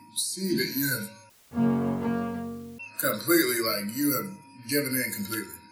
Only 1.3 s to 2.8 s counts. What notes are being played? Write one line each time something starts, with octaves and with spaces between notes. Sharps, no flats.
F#2 C#3 A#3
A#3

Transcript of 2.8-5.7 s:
completely like you have given in completely,